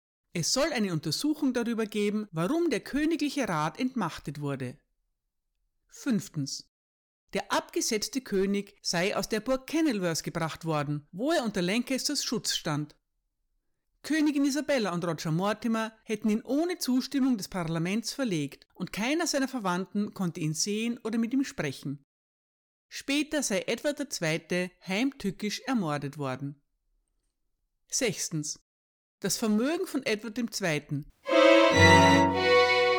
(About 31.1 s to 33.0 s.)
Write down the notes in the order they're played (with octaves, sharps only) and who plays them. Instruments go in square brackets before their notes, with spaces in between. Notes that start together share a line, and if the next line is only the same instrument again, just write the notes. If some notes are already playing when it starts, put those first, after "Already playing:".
[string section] D#4 E4 C5 C#5
F#2 E3 C#4 B4 A#5 B6
F#4 B4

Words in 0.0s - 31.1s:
Es soll eine Untersuchung darüber geben, warum der königliche Rat entmachtet wurde. Fünftens. Der abgesetzte König sei aus der Burg Kenilworth gebracht worden, wo er unter Lancasters Schutz stand. Königin Isabella und Roger Mortimer hätten ihn ohne Zustimmung des Parlaments verlegt und keiner seiner Verwandten konnte ihn sehen oder mit ihm sprechen. Später sei Edward II. heimtückisch ermordet worden. Sechstens. Das Vermögen von Edward II.